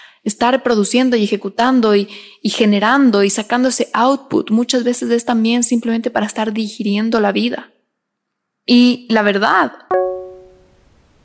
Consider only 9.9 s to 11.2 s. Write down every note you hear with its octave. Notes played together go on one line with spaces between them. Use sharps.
F#4 C#5